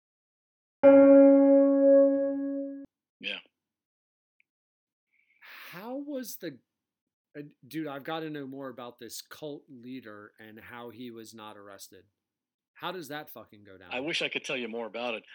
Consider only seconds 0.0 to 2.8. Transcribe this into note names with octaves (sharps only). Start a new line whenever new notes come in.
C#4 C#5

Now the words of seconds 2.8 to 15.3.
Yeah. How was the uh, dude? I've got to know more about this cult leader and how he was not arrested. How does that fucking go down? I wish I could tell you more about it.